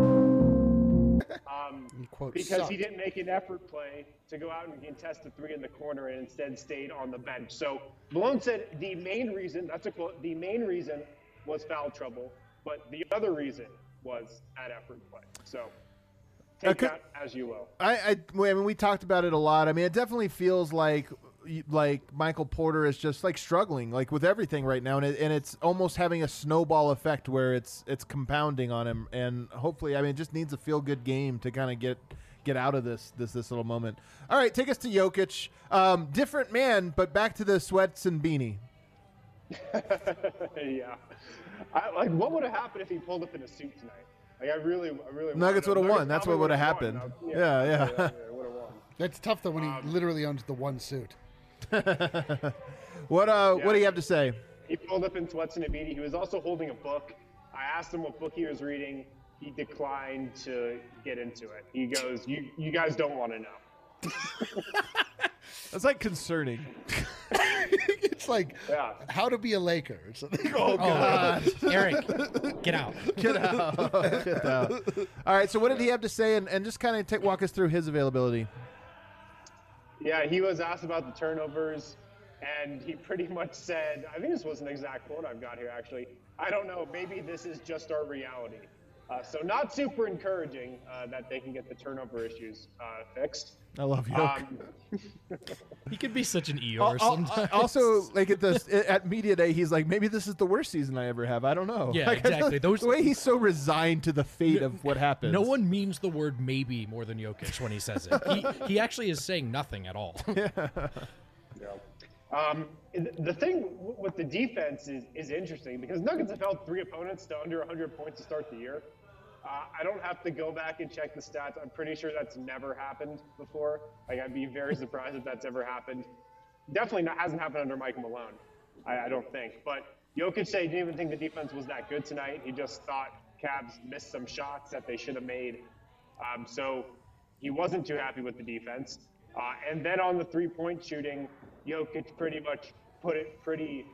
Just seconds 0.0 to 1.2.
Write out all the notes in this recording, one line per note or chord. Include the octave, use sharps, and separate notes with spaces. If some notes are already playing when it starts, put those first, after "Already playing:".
Already playing: C3 G3 C4 D#4 C5
C2 C3 F3 A#3
C2 C3 F3 A#3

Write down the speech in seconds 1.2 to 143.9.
Um, because "sucked." he didn't make an effort play to go out and contest the three in the corner and instead stayed on the bench. So Malone said the main reason, that's a quote, the main reason was foul trouble, but the other reason was at effort play. So take Okay. that as you will. I, I, I mean, we talked about it a lot. I mean, it definitely feels like like Michael Porter is just like struggling like with everything right now, and it, and it's almost having a snowball effect where it's it's compounding on him. And hopefully, I mean, it just needs a feel good game to kind of get get out of this this this little moment. All right, take us to Jokic. Um, different man, but back to the sweats and beanie. yeah. I, like, what would have happened if he pulled up in a suit tonight? Like, I really, I really. Nuggets wanna know. would've won. That's what would've would've happened. won. Yeah, yeah. would have won. That's tough though when he Um, literally owns the one suit. What uh, what do you have to say? He pulled up in sweats and a beanie. He was also holding a book. I asked him what book he was reading. He declined to get into it. He goes, "You, you guys don't want to know." That's like concerning. It's like Yeah. how to be a Laker. or something. Oh, oh God. Uh, Eric, get out. Get out. Get out. All right. So, what did he have to say? And, and just kind of take, walk us through his availability. Yeah, he was asked about the turnovers, and he pretty much said, I think this was an exact quote I've got here actually. I don't know, maybe this is just our reality. Uh, so, not super encouraging uh, that they can get the turnover issues uh, fixed. I love you. Um, He could be such an Eeyore Al- al- sometimes. also, like at the at media day, he's like, maybe this is the worst season I ever have. I don't know. Yeah, Like, exactly. don't- Those- the way he's so resigned to the fate of what happens. No one means the word maybe more than Jokic when he says it. He, he actually is saying nothing at all. Yeah. Um, the thing with the defense is, is interesting because Nuggets have held three opponents to under 100 points to start the year. Uh, I don't have to go back and check the stats. I'm pretty sure that's never happened before. Like I'd be very surprised if that's ever happened. Definitely not, hasn't happened under Mike Malone. I, I don't think. But Jokic said he didn't even think the defense was that good tonight. He just thought Cavs missed some shots that they should have made. Um, so he wasn't too happy with the defense. Uh, and then on the three point shooting, Jokic pretty much put it pretty